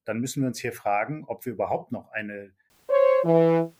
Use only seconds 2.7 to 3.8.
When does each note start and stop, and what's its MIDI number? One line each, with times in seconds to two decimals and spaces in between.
2.90 3.19 72
2.90 3.19 73
3.24 3.60 52